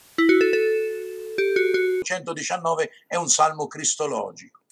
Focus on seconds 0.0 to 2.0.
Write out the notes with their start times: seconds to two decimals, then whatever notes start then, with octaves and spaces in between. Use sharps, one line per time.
0.18 E4
0.29 F#4
0.41 A4
0.53 A4
1.38 G4
1.56 F#4
1.74 F#4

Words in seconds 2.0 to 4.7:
119 è un salmo cristologico,